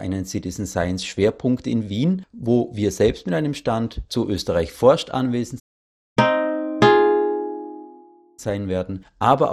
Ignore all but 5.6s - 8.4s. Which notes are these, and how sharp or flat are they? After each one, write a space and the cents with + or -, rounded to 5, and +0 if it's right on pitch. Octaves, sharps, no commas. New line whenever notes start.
C4 +0 D#4 +0
F4 +0 G#4 +0